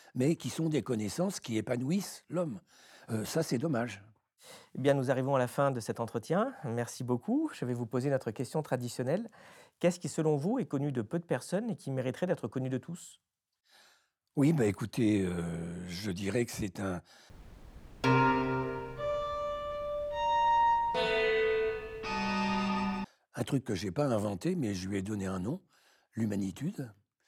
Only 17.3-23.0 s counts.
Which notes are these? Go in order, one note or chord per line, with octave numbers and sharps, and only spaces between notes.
C3 A#4
D5
A#5
A3 B3
G3 F#4 D#5 A5 A#5 D#6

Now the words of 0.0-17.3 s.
mais qui sont des connaissances qui épanouissent l'homme. Euh, ça, c'est dommage. Eh bien, nous arrivons à la fin de cet entretien. Merci beaucoup. Je vais vous poser notre question traditionnelle. Qu'est-ce qui, selon vous, est connu de peu de personnes et qui mériterait d'être connu de tous? Oui, bah écoutez, euh, je dirais que c'est un,